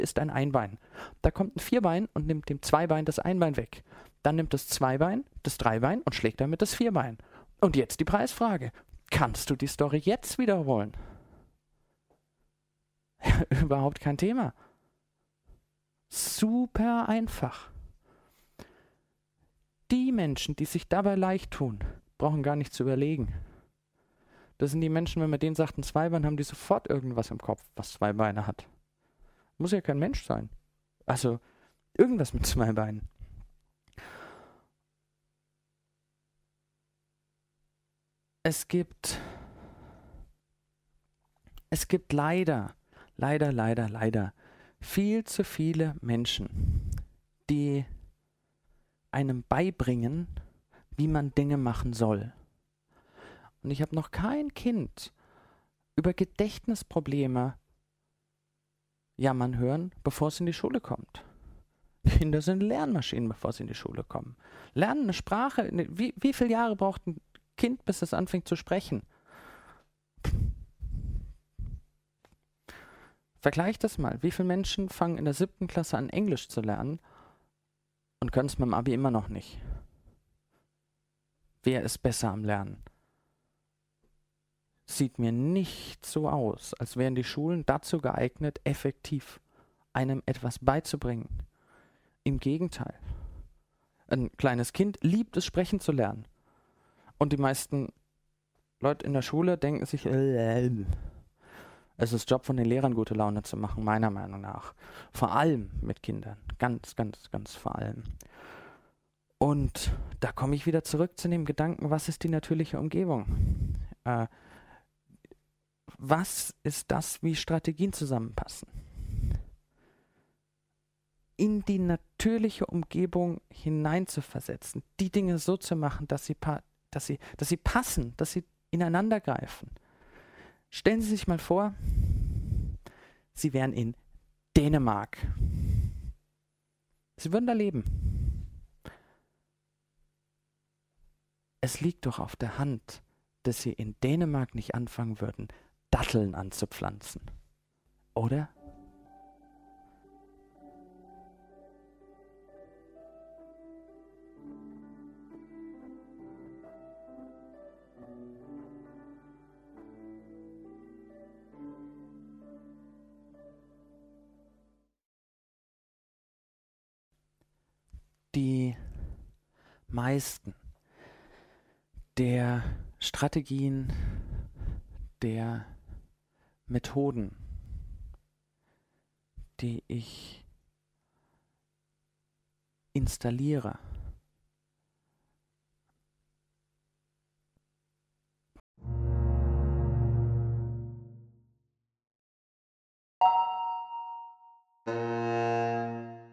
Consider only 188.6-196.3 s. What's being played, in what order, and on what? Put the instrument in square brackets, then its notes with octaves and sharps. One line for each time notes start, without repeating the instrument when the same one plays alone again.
[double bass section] C#2 A#2
[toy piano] F#5 E6 [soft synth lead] A#5
[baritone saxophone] A#2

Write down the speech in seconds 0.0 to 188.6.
isst ein Einbein. Da kommt ein Vierbein und nimmt dem Zweibein das Einbein weg. Dann nimmt das Zweibein das Dreibein und schlägt damit das Vierbein. Und jetzt die Preisfrage. Kannst du die Story jetzt wiederholen? Überhaupt kein Thema. Super einfach. Die Menschen, die sich dabei leicht tun, brauchen gar nicht zu überlegen. Das sind die Menschen, wenn man denen sagt, ein Zweibein, haben die sofort irgendwas im Kopf, was zwei Beine hat. Muss ja kein Mensch sein. Also irgendwas mit zwei Beinen. Es gibt es gibt leider, leider, leider, leider viel zu viele Menschen, die einem beibringen, wie man Dinge machen soll. Und ich habe noch kein Kind über Gedächtnisprobleme jammern hören, bevor es in die Schule kommt. Kinder sind Lernmaschinen, bevor sie in die Schule kommen. Lernen eine Sprache. Wie, wie viele Jahre braucht ein Kind, bis es anfängt zu sprechen? Vergleich das mal. Wie viele Menschen fangen in der siebten Klasse an, Englisch zu lernen und können es mit dem Abi immer noch nicht? Wer ist besser am Lernen? Sieht mir nicht so aus, als wären die Schulen dazu geeignet, effektiv einem etwas beizubringen. Im Gegenteil. Ein kleines Kind liebt es, sprechen zu lernen. Und die meisten Leute in der Schule denken sich, äh, es ist Job von den Lehrern, gute Laune zu machen, meiner Meinung nach. Vor allem mit Kindern. Ganz, ganz, ganz vor allem. Und da komme ich wieder zurück zu dem Gedanken, was ist die natürliche Umgebung? Äh, was ist das, wie Strategien zusammenpassen? In die natürliche Umgebung hineinzuversetzen, die Dinge so zu machen, dass sie, dass sie, dass sie passen, dass sie ineinander greifen. Stellen Sie sich mal vor, Sie wären in Dänemark. Sie würden da leben. Es liegt doch auf der Hand, dass Sie in Dänemark nicht anfangen würden, Datteln anzupflanzen. Oder? Meisten der Strategien, der Methoden, die ich installiere,